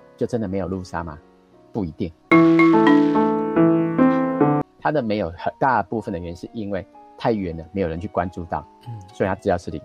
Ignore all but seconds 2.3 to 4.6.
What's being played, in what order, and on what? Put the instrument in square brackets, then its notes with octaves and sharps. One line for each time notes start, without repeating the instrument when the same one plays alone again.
[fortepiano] E3 [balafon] E4
[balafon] E4
[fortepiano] A3
[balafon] D4
[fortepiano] A3
E3
C4
D3